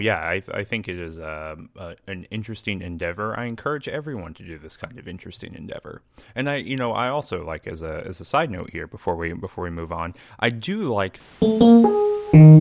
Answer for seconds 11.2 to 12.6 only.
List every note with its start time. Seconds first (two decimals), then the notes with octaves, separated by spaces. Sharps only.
11.42 A3
11.61 A#3
11.84 G#4
12.34 D#3